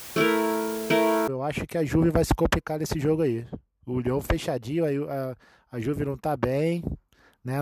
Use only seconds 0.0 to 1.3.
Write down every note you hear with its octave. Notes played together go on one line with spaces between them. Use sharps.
A3 E4 A#4
A3 E4 A#4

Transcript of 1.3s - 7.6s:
Eu acho que a Juve vai se complicar nesse jogo aí. O Lyon fechadinho, a, a Juve não tá bem, né?